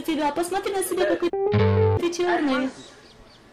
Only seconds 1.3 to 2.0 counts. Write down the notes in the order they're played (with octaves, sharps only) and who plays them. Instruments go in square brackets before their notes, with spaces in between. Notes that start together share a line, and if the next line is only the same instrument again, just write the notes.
[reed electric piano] G4
G#4
[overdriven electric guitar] G#2
[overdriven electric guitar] G2 [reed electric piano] A4
[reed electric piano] A4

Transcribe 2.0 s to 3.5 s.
ты черный.